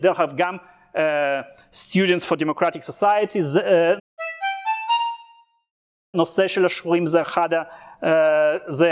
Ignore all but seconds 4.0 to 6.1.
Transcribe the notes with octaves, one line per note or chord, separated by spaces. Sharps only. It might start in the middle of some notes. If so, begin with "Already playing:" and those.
E5
G5
A5
A#5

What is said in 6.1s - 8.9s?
נושא של השחורים זה אחד, uh, זה